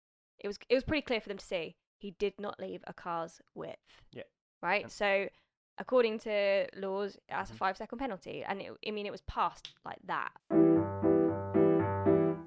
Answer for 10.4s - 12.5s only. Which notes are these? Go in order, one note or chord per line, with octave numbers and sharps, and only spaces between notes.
E3 G3 B3 E4
G2
E3 G3 B3 E4
G2
E3 G3 B3 E4
G2
E3 G3 B3 E4